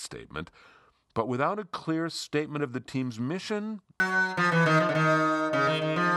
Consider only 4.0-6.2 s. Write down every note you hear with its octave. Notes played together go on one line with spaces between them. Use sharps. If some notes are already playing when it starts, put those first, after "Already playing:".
Already playing: F#3
F3
E3
D#3
F3
D3
D#3
C#3
D#3
D#3
F3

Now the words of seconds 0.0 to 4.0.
statement. But without a clear statement of the team's mission,